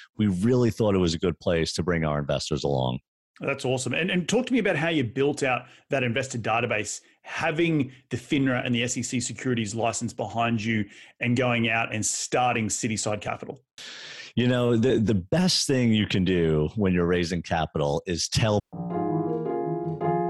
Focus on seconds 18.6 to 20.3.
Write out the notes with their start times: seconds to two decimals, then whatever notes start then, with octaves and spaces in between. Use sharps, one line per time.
18.73 A#1
18.90 G#2 F4 G#4
19.09 E3
19.27 A#3
19.45 C#3 F4 G#4
19.63 E3
19.82 G1
20.01 F2 F4 G#4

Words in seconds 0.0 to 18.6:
we really thought it was a good place to bring our investors along. That's awesome. And, and talk to me about how you built out that investor database, having the FINRA and the SEC securities license behind you and going out and starting Cityside Capital. You know, the, the best thing you can do when you're raising capital is tell